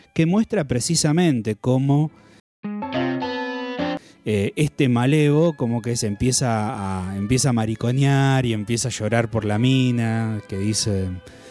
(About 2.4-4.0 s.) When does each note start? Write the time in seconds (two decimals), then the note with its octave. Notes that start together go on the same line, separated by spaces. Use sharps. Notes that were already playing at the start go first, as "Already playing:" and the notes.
2.64 G#3
2.82 C4 C#5 A5
2.94 C3 F4 D#5
3.22 B3 A5
3.79 F2 C4 D4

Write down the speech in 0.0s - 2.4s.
que muestra precisamente cómo